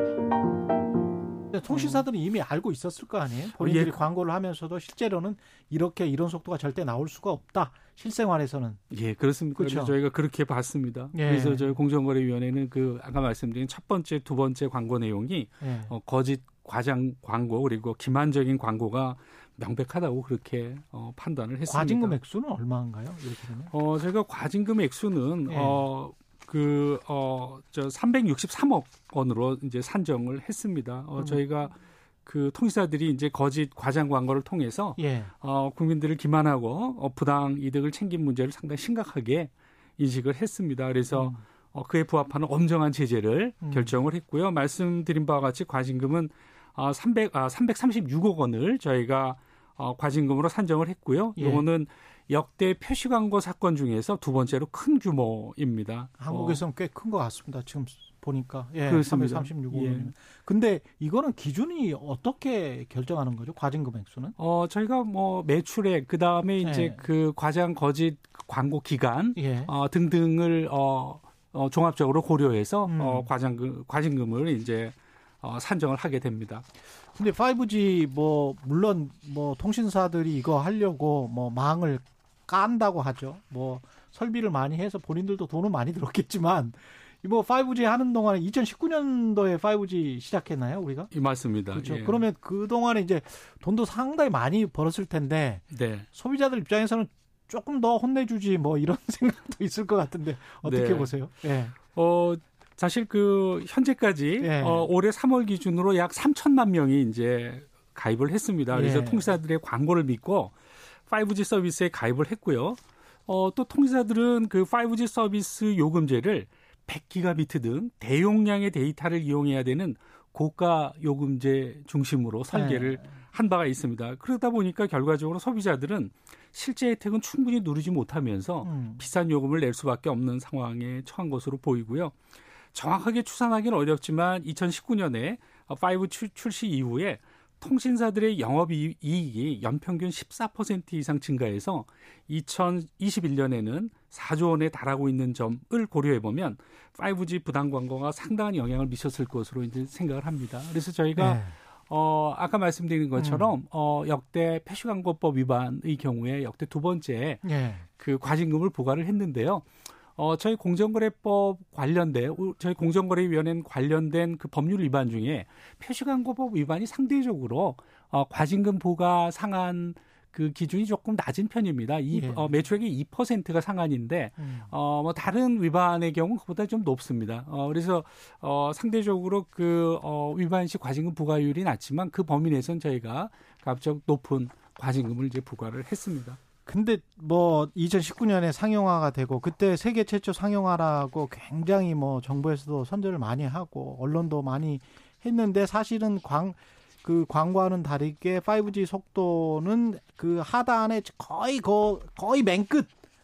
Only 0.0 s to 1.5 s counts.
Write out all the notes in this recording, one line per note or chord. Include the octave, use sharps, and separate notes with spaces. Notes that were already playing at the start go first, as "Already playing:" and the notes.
Already playing: D4 A#4 D5
A#3
G5 A#5
F3
A#3 E5 G5
F3